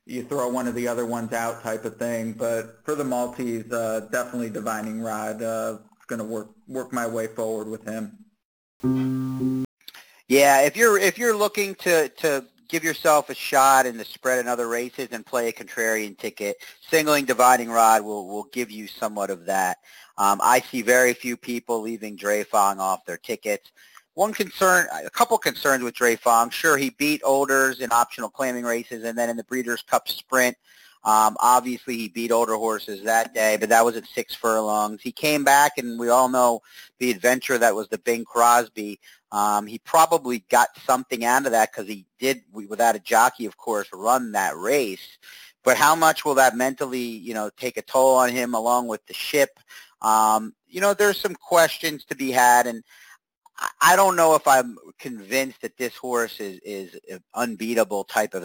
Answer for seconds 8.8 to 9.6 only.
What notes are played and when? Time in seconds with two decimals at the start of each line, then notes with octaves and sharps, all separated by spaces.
8.84 C3
9.40 C3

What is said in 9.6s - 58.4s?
Yeah, if you're if you're looking to to give yourself a shot in the spread in other races and play a contrarian ticket, singling Divining Rod will will give you somewhat of that. Um, I see very few people leaving Drefong off their tickets. One concern, a couple concerns with Drefong. Sure, he beat Olders in optional claiming races, and then in the Breeders' Cup Sprint, um, obviously he beat older horses that day, but that was at six furlongs. He came back, and we all know the adventure that was the Bing Crosby. Um, he probably got something out of that because he did, without a jockey, of course, run that race. But how much will that mentally, you know, take a toll on him along with the ship? Um, you know, there's some questions to be had, and I don't know if I'm convinced that this horse is, is an unbeatable type of